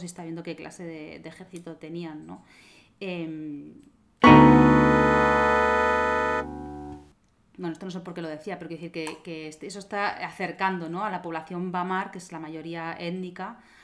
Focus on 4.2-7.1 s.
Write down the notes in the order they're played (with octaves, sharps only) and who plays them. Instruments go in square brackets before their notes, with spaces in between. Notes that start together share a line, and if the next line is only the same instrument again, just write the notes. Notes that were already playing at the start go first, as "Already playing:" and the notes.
[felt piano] D2 A#5 C#6 [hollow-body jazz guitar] B3 D#4 [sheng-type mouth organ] A4 B4 D#5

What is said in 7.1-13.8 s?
bueno, esto no sé por qué lo decía, pero quiero decir que, este, eso está acercando ¿no? a la población Bamar, que es la mayoría étnica,